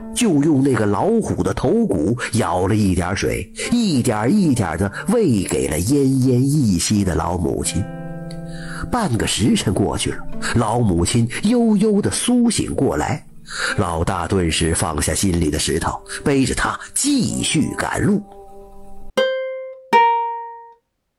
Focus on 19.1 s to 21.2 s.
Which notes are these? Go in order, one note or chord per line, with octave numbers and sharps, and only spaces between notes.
C5
A#4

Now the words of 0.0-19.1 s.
就用那个老虎的头骨舀了一点水，一点一点的喂给了奄奄一息的老母亲。半个时辰过去了，老母亲悠悠的苏醒过来。老大顿时放下心里的石头，背着他继续赶路。